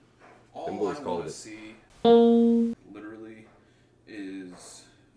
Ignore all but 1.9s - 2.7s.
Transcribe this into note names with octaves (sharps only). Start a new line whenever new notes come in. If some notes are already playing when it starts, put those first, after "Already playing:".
A#3